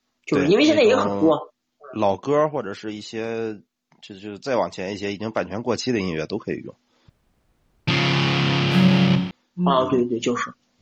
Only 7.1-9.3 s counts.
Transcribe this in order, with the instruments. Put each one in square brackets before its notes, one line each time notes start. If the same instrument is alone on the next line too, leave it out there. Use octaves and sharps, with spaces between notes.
[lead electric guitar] C#3 F3
[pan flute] F#3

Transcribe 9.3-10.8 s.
啊，对对，就是，